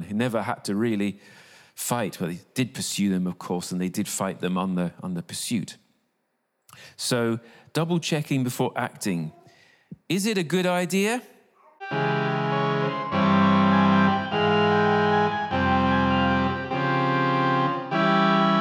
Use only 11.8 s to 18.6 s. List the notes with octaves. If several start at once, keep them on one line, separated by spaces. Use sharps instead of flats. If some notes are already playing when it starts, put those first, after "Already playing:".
Already playing: G4
C#3 E3 G#3
C#5
C5
G2 E3 G3 C4 C#5
C#5
G#5
G5
G5
G#2 E3 G#3 F5
F5
G5
G5
G#5
G#5
F2 C3 G3 C4 G5
G5
G5
G#5
F5
G4
G4
C#3 F3 C4 G4
E3 G3 C#4 E4 G4